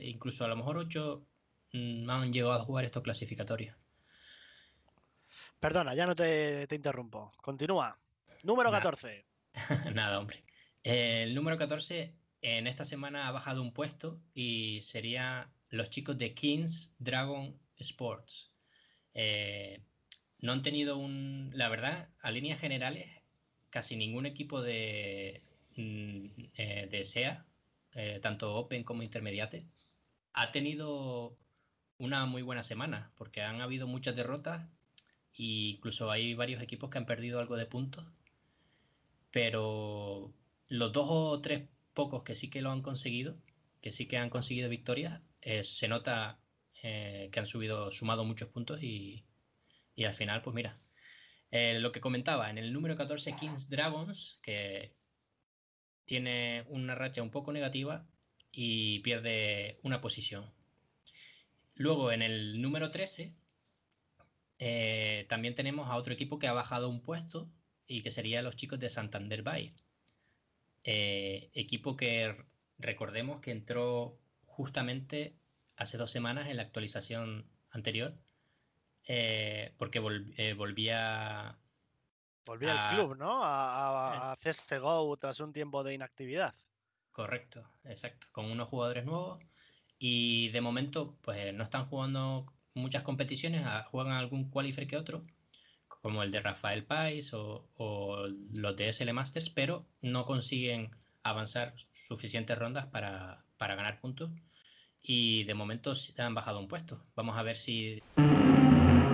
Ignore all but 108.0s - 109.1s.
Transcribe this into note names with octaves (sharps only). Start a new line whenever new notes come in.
D3 D4
C#4
G2
C4
G2
C4
F2 B3
C#3 B3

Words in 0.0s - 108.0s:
incluso a lo mejor ocho, mm, han llegado a jugar estos clasificatorios. Perdona, ya no te, interrumpo. Continúa. Número 14. Nada, hombre. El número 14 en esta semana ha bajado un puesto y sería los chicos de Kings Dragon Sports. Eh, no han tenido un, la verdad, a líneas generales, casi ningún equipo de, SEA, eh, tanto Open como Intermediate, ha tenido una muy buena semana, porque han habido muchas derrotas e incluso hay varios equipos que han perdido algo de puntos, pero los dos o tres pocos que sí que lo han conseguido, que sí que han conseguido victorias, eh, se nota que han subido, sumado muchos puntos y, al final, pues mira, eh, lo que comentaba, en el número 14 Kings Dragons, que tiene una racha un poco negativa y pierde una posición. Luego en el número 13 eh, también tenemos a otro equipo que ha bajado un puesto y que sería los chicos de Santander Bay. Eh, equipo que recordemos que entró justamente hace dos semanas en la actualización anterior eh, porque eh, volvía. Volvía al club, ¿no? A, a, a CSGO tras un tiempo de inactividad. Correcto, exacto. Con unos jugadores nuevos. Y de momento, pues no están jugando muchas competiciones, juegan algún qualifier que otro, como el de Rafael Pais o, o los de SL Masters, pero no consiguen avanzar suficientes rondas para, para ganar puntos y de momento han bajado un puesto. Vamos a ver si